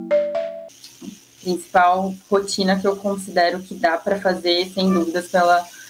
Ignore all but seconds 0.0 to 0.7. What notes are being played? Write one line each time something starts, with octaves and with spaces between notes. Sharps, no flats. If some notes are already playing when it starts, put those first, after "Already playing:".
Already playing: F#3 A#3 E4
D5
E5